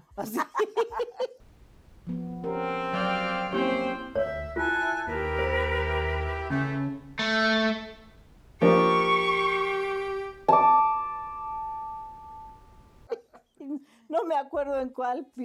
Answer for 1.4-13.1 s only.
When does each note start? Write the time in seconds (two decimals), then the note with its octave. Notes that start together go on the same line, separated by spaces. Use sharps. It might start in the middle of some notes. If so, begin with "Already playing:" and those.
2.07 F3 B3
2.44 C4 C#4 G4 A#4
2.93 F#3 D5 F5 G5
3.53 A#3 C4 C#4 E4 G4 C5 G5
4.15 D2 C#5 E5
4.56 E4 F4 A4 G#5 F#6
5.07 D#2 E4 G4 A#4 B4
5.39 C5
6.50 C#3 E3 A3 C#4
7.19 A3
8.62 F3 A#3 D4 G4 C#6
10.48 A5 D6